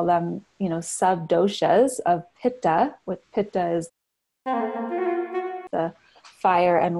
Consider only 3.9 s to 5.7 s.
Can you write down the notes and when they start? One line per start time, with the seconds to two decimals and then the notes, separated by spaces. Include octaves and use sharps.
4.46 C4
4.54 A#3
4.60 A3
4.75 A#3
4.91 F4
4.99 F#4
5.06 F4
5.34 F#4